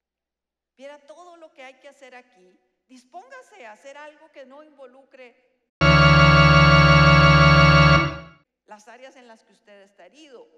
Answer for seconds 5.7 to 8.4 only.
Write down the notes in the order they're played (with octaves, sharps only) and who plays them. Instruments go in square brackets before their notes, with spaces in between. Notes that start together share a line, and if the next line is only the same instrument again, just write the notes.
[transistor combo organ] D2 E3 C#5 F6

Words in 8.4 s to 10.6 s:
las áreas en las que usted está herido.